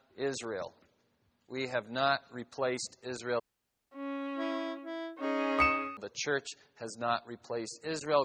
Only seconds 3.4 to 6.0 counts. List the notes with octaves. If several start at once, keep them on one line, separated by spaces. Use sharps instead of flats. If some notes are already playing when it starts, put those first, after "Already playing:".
C#4
E4
E4
C#4 D#4 G#4
D#6 C#7 E7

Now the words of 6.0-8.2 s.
The church has not replaced Israel.